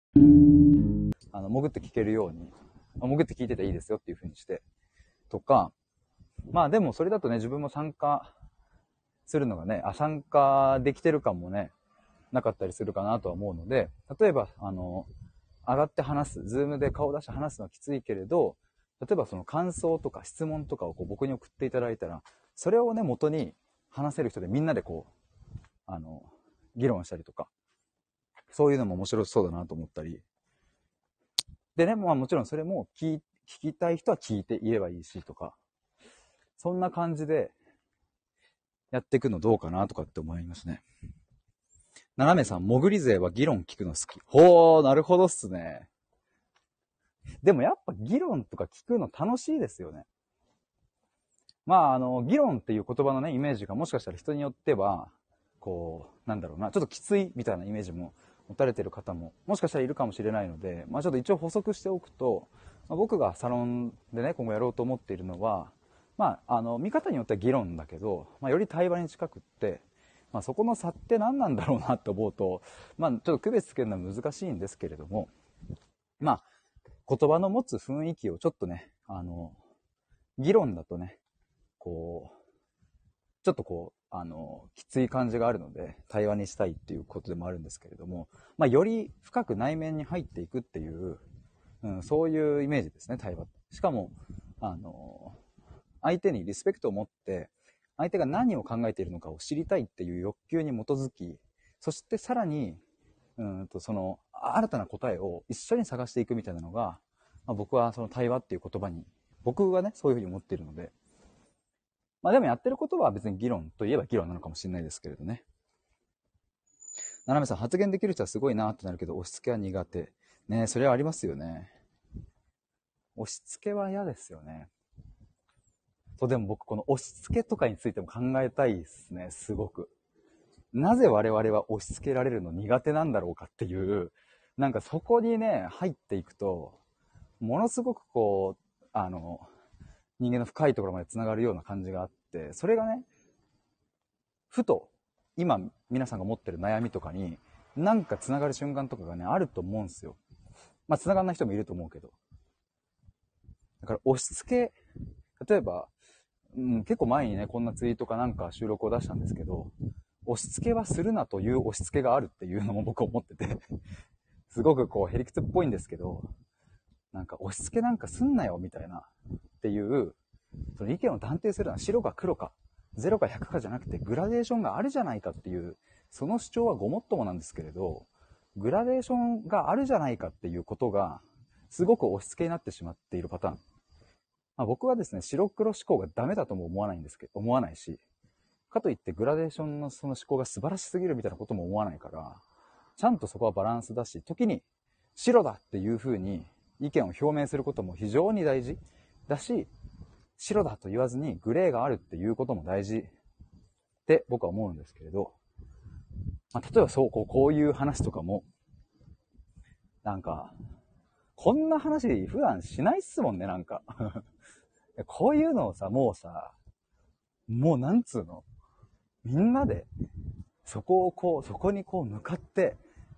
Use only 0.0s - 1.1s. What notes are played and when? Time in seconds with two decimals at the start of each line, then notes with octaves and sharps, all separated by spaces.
0.16 E1 D#2 C#3 D4
0.77 G#1 G#2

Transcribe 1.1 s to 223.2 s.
あの、潜って聞けるように、潜って聞いてていいですよっていう風にして、とか、まあでもそれだとね、自分も参加するのがね、あ、参加できてる感もね、なかったりするかなとは思うので、例えば、あの、上がって話す、ズームで顔出して話すのはきついけれど、例えばその感想とか質問とかをこう僕に送っていただいたら、それをね、元に話せる人でみんなでこう、あの、議論したりとか、そういうのも面白そうだなと思ったり。でね、まあもちろんそれも聞聞きたい人は聞いて言えばいいしとか、そんな感じでやっていくのどうかなとかって思いますね。斜めさん、潜り勢は議論聞くの好き。ほー、なるほどっすね。でもやっぱ議論とか聞くの楽しいですよね。まあ、あの、議論っていう言葉のね、イメージがもしかしたら人によっては、こう、なんだろうな、ちょっときついみたいなイメージも持たれてる方も、もしかしたらいるかもしれないので、まあちょっと一応補足しておくと、まあ、僕がサロンでね、今後やろうと思っているのは、まあ、あの、見方によっては議論だけど、まあより対話に近くって、まあそこの差って何なんだろうなと思うと、まあちょっと区別つけるのは難しいんですけれども、まあ、言葉の持つ雰囲気をちょっとね、あの、議論だとね、こう、ちょっとこう、あの、きつい感じがあるので、対話にしたいっていうことでもあるんですけれども、まあ、より深く内面に入っていくっていう、うん、そういうイメージですね、対話。しかも、あの、相手にリスペクトを持って、相手が何を考えているのかを知りたいっていう欲求に基づき、そしてさらに、うんと、その、新たな答えを一緒に探していくみたいなのが、まあ、僕はその対話っていう言葉に、僕がね、そういうふうに思っているので、まあでもやってることは別に議論といえば議論なのかもしれないですけれどね。ななめさん、発言できる人はすごいなってなるけど、押し付けは苦手。ねそれはありますよね。押し付けは嫌ですよね。そう、でも僕この押し付けとかについても考えたいですね、すごく。なぜ我々は押し付けられるの苦手なんだろうかっていう、なんかそこにね、入っていくと、ものすごくこう、あの、人間の深いところまで繋がるような感じがあって、それがね、ふと、今皆さんが持ってる悩みとかに、なんか繋がる瞬間とかがね、あると思うんですよ。まあ、繋がんない人もいると思うけど。だから押し付け、例えば、うん、結構前にね、こんなツイートかなんか収録を出したんですけど、押し付けはするなという押し付けがあるっていうのも僕思っててすごくこう、ヘリクツっぽいんですけど、なんか押し付けなんかすんなよみたいなっていう、その意見を断定するのは白か黒か、0か100かじゃなくてグラデーションがあるじゃないかっていう、その主張はごもっともなんですけれど、グラデーションがあるじゃないかっていうことが、すごく押し付けになってしまっているパターン。まあ、僕はですね、白黒思考がダメだとも思わないんですけど、思わないし、かといってグラデーションのその思考が素晴らしすぎるみたいなことも思わないから、ちゃんとそこはバランスだし、時に白だっていう風に意見を表明することも非常に大事だし、白だと言わずにグレーがあるっていうことも大事って僕は思うんですけれど、まあ、例えばそう、こう、こういう話とかも、なんか、こんな話普段しないっすもんね、なんか。こういうのをさ、もうさ、もうなんつうの？みんなで、そこをこう、そこにこう向かって、